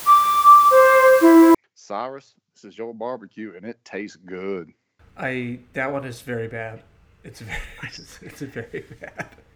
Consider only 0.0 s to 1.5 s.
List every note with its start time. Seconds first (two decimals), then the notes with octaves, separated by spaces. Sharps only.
0.07 D6
0.71 C5
1.21 E4